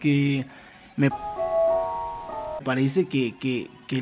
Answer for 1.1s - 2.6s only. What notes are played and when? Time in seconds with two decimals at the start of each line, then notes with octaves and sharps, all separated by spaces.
1.11 G#4 G#5
1.36 F#4 E5
1.67 F#4 A#4
2.29 A4 D#5